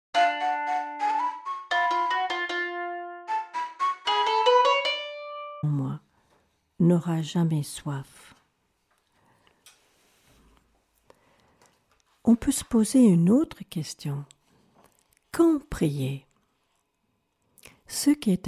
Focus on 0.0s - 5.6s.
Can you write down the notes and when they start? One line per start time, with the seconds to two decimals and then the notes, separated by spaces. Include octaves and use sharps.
0.15 D4 F5
0.41 F#5
0.67 F#5
1.01 G#5
1.10 A5
1.20 B5
1.46 C#6
1.71 F4 B5
1.91 F4
2.11 F#4
2.30 F4
2.49 F4
3.28 A5
3.54 B5
3.80 C#6
4.07 G#4 B5
4.26 A4
4.46 B4
4.65 C#5
4.85 D5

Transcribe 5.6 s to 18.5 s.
moi n'aura jamais soif. On peut se poser une autre question. Quand prier? Ce qui est